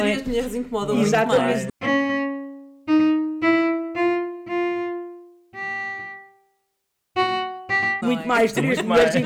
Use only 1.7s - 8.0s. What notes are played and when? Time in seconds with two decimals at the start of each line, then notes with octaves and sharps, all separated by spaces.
1.81 C#4
2.87 D#4
3.41 E4
3.95 F4
4.48 F4
5.55 G4
7.16 F#4
7.69 G4